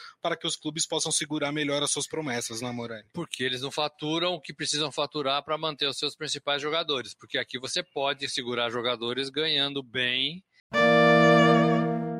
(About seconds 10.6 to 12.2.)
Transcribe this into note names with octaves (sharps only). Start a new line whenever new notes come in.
E3 A#3 D5